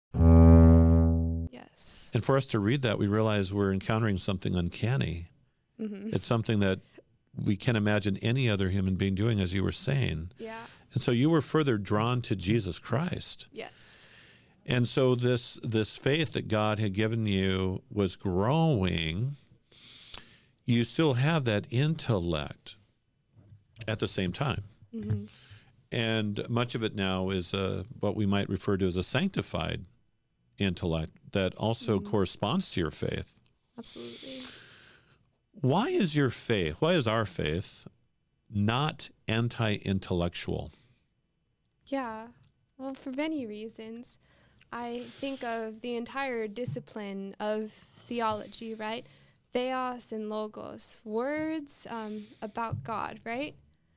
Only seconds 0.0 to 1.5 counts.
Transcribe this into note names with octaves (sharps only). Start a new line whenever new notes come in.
E2